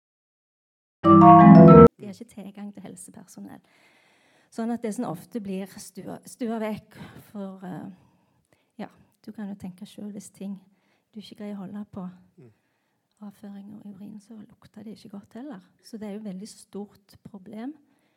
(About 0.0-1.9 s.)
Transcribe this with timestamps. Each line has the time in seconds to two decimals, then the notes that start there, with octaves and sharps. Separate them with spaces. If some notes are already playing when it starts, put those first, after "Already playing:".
1.03 G2 E3 G3 E4 D5 D6
1.21 F5 A#5 C#6
1.39 E3 F#3 G#3 C4
1.55 D3 F4 B4 E5
1.68 E2 A#3 A#4 E6